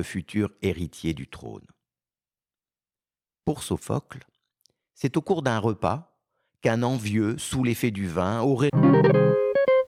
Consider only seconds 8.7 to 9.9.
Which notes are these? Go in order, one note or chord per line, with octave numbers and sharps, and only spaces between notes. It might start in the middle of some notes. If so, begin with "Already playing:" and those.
C3 D#3 G3
C#4 F4
G4 A#4
G4 A#4
C#5
G#4 C5
C#5
C5